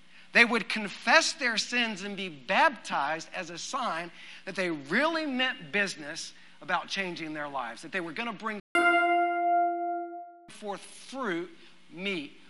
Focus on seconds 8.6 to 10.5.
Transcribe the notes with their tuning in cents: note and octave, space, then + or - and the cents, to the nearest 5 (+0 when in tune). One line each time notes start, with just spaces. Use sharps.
F4 -35 F5 +0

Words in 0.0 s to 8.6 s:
They would confess their sins and be baptized as a sign that they really meant business about changing their lives, that they were going to bring